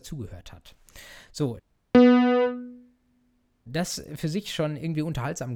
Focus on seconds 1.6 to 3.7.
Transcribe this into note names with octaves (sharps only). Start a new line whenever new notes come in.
B3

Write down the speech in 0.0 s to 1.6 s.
zugehört hat. So,